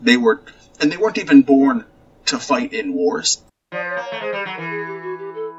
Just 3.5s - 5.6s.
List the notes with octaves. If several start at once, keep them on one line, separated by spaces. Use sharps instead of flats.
F3 D5
C5
C#5
A#3
C#5
A3
G#3 C5
G3
F#3
E3 A#4
G#4
G4
F#4
G4
A4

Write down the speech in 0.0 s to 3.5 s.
They were, and they weren't even born to fight in wars.